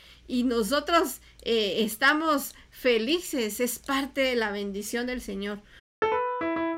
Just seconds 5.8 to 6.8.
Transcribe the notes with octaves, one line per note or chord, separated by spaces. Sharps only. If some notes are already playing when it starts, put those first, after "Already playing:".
A4
B4
E4
E4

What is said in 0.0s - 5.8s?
y nosotros eh, estamos felices, es parte de la bendición del Señor,